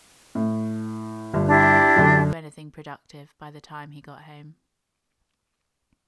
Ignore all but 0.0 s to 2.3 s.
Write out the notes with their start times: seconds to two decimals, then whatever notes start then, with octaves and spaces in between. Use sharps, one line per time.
0.35 A2
1.33 G1 G2
1.48 D4 E4 G4
1.96 F#2 D3